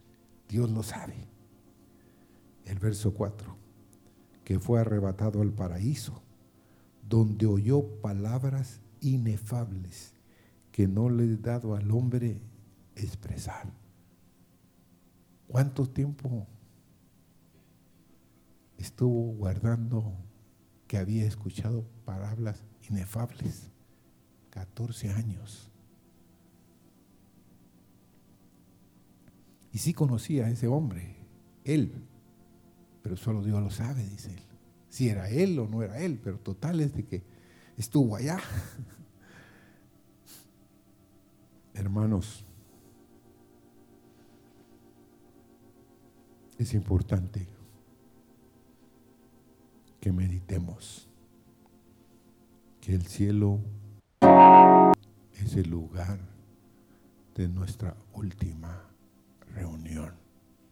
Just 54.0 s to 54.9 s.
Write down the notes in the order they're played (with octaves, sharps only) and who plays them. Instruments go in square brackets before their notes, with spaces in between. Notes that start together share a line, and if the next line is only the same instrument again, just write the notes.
[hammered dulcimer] C#3 F#3 D#4 E4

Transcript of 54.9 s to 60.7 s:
es el lugar de nuestra última reunión.